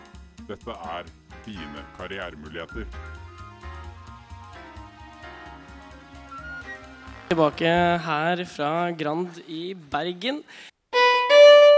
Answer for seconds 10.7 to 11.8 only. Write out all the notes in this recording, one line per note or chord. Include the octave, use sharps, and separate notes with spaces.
B4
D5